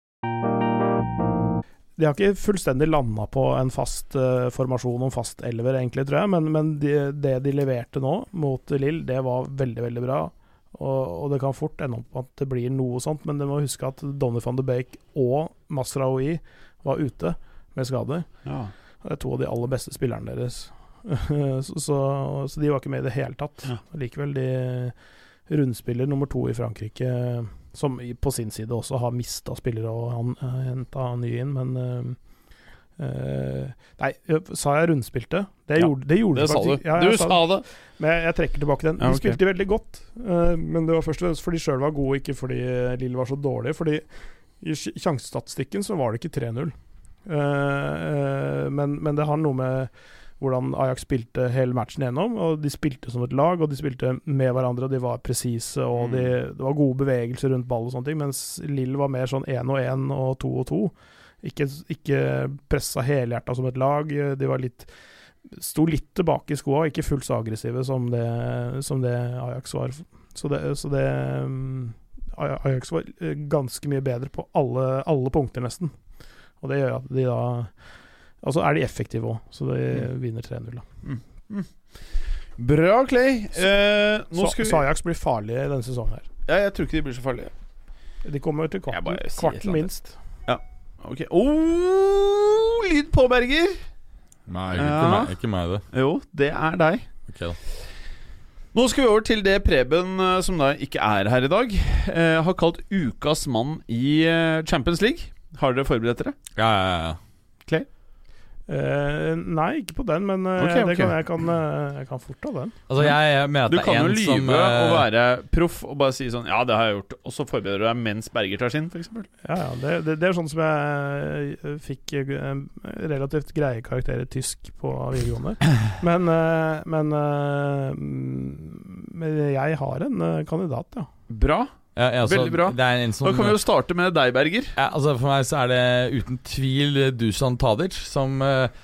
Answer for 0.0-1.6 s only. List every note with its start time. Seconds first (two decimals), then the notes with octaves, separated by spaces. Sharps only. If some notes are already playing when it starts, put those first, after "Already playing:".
0.23 A#2 G5 A#5
0.42 G3 A#3 D#4
0.61 A#2 G5 A#5
0.80 G3 A#3 D#4
0.98 A#1
1.18 A2 F3 A#3 D#4
1.36 A#1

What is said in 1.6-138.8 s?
de har ikke fullstendig landa på en fast formasjon om fast elver, egentlig, tror jeg, men, men de, det de leverte nå mot Lill, det var veldig, veldig bra. Og, og det kan fort ende opp at det blir noe sånt, men du må huske at Donny van de Beek og Masraoui var ute med skader. Ja. Det er to av de aller beste spillerne deres. så, så, så de var ikke med i det hele tatt. Ja. Likevel, de rundspiller nummer to i Frankrike, som på sin side også har mista spillere og han uh, henta nye inn, men Uh, eh, Nei, sa jeg rundspilte? Det Ja, gjorde, det gjorde Det de sa du. Ja, du sa, sa det! men jeg, jeg trekker tilbake den. Ja, De spilte veldig godt, uh, men det var først og fremst fordi de sjøl var gode, ikke fordi Lill var så dårlig. Fordi i sjansestatistikken så var det ikke 3-0. Eh, eh, men, men det har noe med hvordan Ajax spilte hele matchen gjennom. Og de spilte som et lag, og de spilte med hverandre, og de var presise, og Mm. de, det var gode bevegelser rundt ball og sånne ting, mens Lill var mer sånn én og én og to og to. Ikke, ikke pressa helhjerta som et lag. De var litt Sto litt tilbake i skoa, ikke fullt så aggressive som det, som det Ajax var. Så det, så det um, Ajax var eh, ganske mye bedre på alle, alle punkter, nesten. Og det gjør at de da Altså er de effektive òg, så de Mm. vinner 3-0. da. Bra, Clay. Eh, nå Så, skal vi så Ajax blir farlige denne sesongen her. ja, Jeg tror ikke de blir så farlige. De kommer til kvarten, kvarten minst. Ja. Ok oh, Lyd på, Berger! Nei, ikke, Ja. meg, ikke meg, det. Jo, det er deg. Ok da Nå skal vi over til det Preben, eh, som da ikke er her i dag, eh, har kalt ukas mann i eh, Champions League. Har dere forberedt dere? Ja, ja, ja. Eh, nei, ikke på den, men eh, okay, Det kan, jeg, kan, eh, jeg kan fort ta den. Altså, jeg, jeg mener Du kan jo lyve som lyve eh, og være proff og bare si sånn Ja, det har jeg gjort, og så forbereder du deg mens Berger tar sin, f.eks. Ja, ja, det, det, det er sånn som jeg eh, fikk relativt greie karakterer i tysk på videregående. Men, men, mm, men jeg har en kandidat, ja. Bra. Ja, ja, altså, Veldig bra. Det er en som Da kan vi jo starte med deg, Berger. ja, altså For meg så er det uten tvil eh, Dusan Tadic som uh,